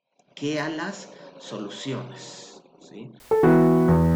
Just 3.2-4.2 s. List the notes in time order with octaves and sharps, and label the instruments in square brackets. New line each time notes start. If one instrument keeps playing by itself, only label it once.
[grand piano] A4
E3 B3 E4 F#4
E2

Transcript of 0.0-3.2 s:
que a las soluciones. ¿sí?